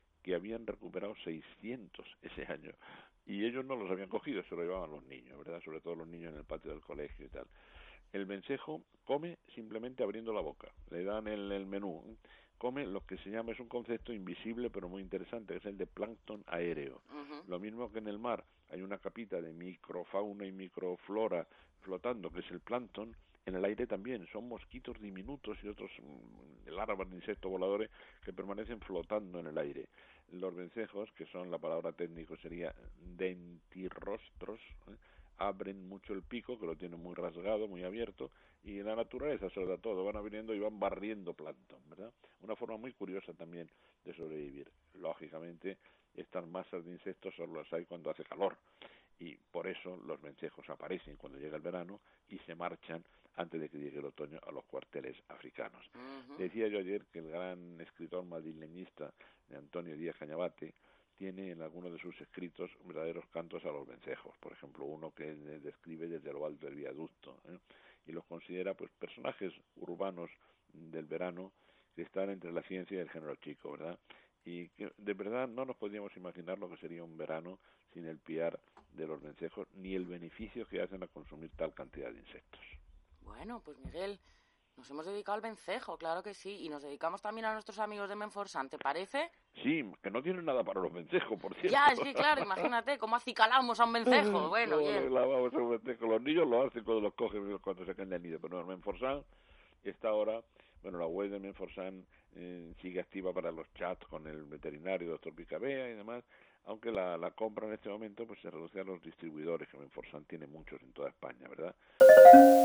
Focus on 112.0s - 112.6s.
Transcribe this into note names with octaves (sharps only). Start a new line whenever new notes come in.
C5
D#5
C5
F5
C#4